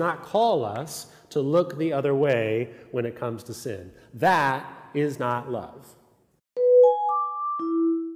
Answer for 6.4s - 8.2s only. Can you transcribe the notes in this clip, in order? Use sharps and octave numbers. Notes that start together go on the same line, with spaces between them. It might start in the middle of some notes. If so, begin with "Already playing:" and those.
B4
G#5
D6
E4